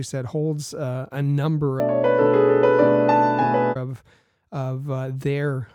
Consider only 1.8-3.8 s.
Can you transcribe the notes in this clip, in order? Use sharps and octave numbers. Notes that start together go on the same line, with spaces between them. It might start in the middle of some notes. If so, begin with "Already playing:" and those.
Already playing: B2 A3 D4 D5 E5
C#5
B4
B2 A3 D4 A4
G#4
A4
B4
B2 A3 D4 D5
A5
B2 A3 D4 G#5
B4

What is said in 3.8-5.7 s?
of of uh, their